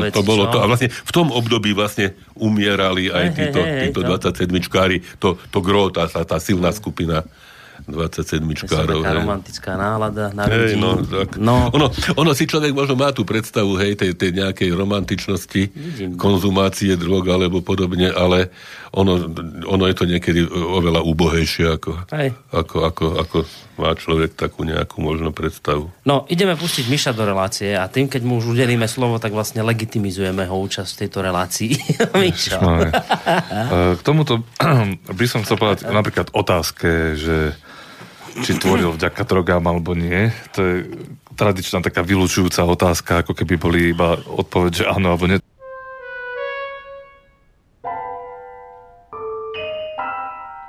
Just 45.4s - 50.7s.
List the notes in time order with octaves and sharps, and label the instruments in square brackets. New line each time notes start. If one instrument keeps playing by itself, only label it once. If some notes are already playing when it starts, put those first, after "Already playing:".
[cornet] C5
B4
C#5
[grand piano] B4 F5 G5 A5 B5
A4 D6
D#5 D#7 F7 F#7
G5 A#5 B5 E6 F6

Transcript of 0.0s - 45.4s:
veci. To bolo to. A vlastne v tom období vlastne umierali aj hey, títo, hey, hey, títo 27-čkári, to, to gro, tá, tá silná skupina 27-čkárov. Taká romantická nálada na. Hej, no, tak. No. Ono, ono si človek možno má tú predstavu, hej, tej, tej nejakej romantičnosti, Vidím. konzumácie drog alebo podobne, ale ono, ono je to niekedy oveľa úbohejšie, ako, ako, ako, ako má človek takú nejakú možno predstavu. No, ideme pustiť Miša do relácie a tým, keď mu už udelíme slovo, tak vlastne legitimizujeme ho účasť v tejto relácii. Miša. K tomuto by som chcel povedať napríklad otázke, že či tvoril vďaka drogám alebo nie. To je tradičná taká vylúčujúca otázka, ako keby boli iba odpoveď, že áno alebo nie,